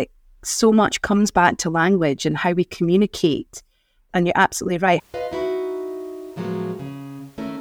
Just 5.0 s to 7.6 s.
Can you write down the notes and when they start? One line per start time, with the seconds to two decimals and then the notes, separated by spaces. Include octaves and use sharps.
5.14 F4 B4 D#5 F5
5.31 D#4 E4 F#4
6.36 A2 F3 F#3 G#3 A#3 B3
6.79 C#3
7.38 D#3 A3 C#4 E4 A#4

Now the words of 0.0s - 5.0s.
It, so much comes back to language and how we communicate. And you're absolutely right.